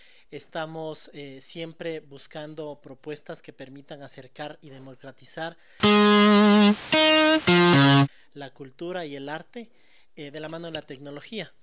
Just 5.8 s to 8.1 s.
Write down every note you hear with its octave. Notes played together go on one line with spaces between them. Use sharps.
G#3
D#4
F3
C#3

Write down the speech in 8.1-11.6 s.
la cultura y el arte eh, de la mano de la tecnología.